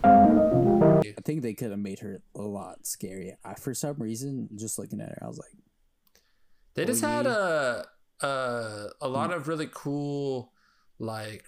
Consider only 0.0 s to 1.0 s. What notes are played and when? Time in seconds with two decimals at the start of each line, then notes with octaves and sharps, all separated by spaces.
0.04 F#2 G3 G#3 C4 G#4 F5
0.24 A3 A#3 D#4
0.37 D#5
0.51 C3 F3 C#4 F4
0.63 G#3 F4 G4
0.81 D#3 F#3 E4 G4 A#4 D#5